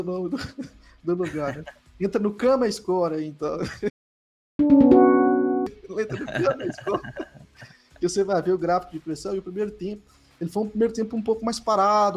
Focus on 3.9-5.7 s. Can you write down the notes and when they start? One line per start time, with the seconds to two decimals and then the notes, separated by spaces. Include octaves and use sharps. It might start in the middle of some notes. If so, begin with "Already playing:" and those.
4.59 D4
4.70 C#4
4.81 B3
4.91 F#4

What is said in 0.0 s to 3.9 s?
nome do, do lugar, né? Entra no Cama Score aí, então.